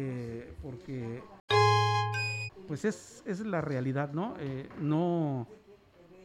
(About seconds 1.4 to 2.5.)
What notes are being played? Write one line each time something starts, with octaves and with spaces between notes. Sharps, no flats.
A2 G#4 G#5 C6
G6 D#7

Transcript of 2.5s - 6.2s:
pues es, es, la realidad, ¿no? no,